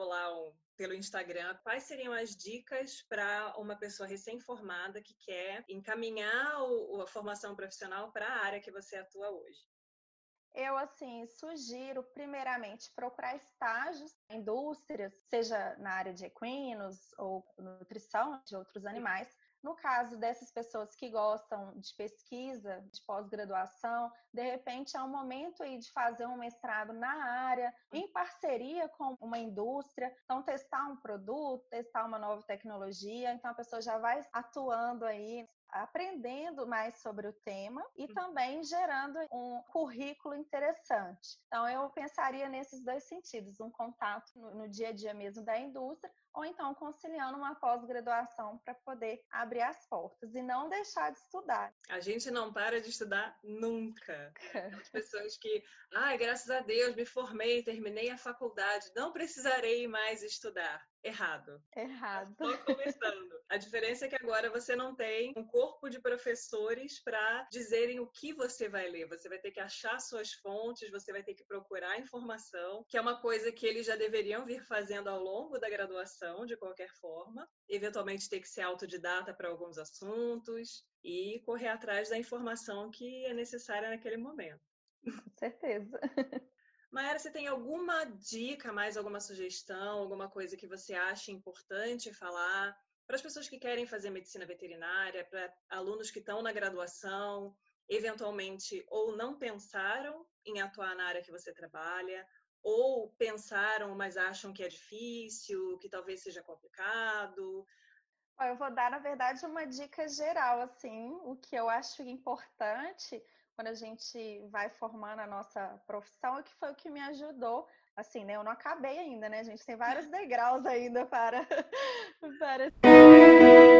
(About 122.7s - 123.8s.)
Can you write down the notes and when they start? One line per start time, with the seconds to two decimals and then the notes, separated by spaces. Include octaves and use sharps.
122.84 B3 D#4
123.13 E4
123.40 B3 E4